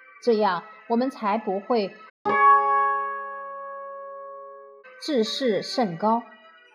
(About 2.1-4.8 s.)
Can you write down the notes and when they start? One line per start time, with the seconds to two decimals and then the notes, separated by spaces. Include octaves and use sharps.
2.25 G#4 C#5